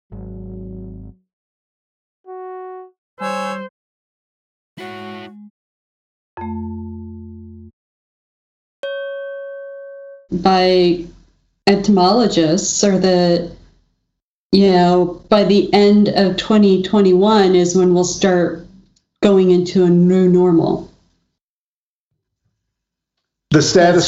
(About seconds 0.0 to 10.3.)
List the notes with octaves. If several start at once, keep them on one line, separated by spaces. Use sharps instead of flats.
G#1 F#3
F#4
G3 C5 C#5 G#5 E6
G#3 E4 F#4 C#5
F2 A3
C#5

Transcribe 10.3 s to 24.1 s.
by entomologists or that you know by the end of 2021 is when we'll start going into a new normal. The status